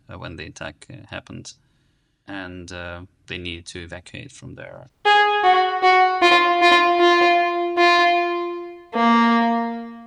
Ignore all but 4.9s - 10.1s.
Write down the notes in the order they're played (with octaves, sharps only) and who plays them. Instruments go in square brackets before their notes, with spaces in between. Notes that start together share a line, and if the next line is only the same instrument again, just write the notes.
[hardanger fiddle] G#4
F#4
F#4
F4
F4
F4
F4
A#3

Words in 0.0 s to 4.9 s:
when the attack uh, happened, and uh, they needed to evacuate from there.